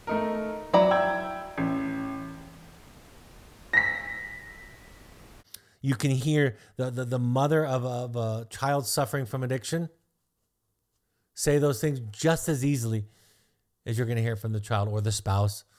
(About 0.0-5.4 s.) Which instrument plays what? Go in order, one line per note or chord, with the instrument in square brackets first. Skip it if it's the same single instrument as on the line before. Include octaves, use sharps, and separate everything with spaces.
[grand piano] A3 D#4 A#4
[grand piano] F#3 [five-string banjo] E4 D5 A#5
[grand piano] G5 E6 G#6
A1
A#6 B6